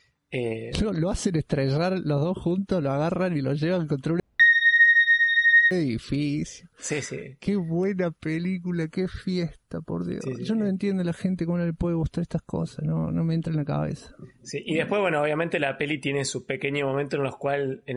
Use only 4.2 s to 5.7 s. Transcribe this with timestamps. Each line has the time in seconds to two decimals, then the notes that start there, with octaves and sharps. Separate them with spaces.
4.40 A#6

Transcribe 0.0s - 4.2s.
Eh, Lo, lo hacen estrellar los dos juntos, lo agarran y lo llevan contra un